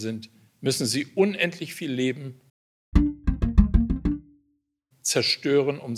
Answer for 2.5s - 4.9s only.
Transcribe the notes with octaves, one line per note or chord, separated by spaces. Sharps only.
D4
C4
A#3
G#3
A#3
C4
D4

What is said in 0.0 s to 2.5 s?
sind, müssen Sie unendlich viel Leben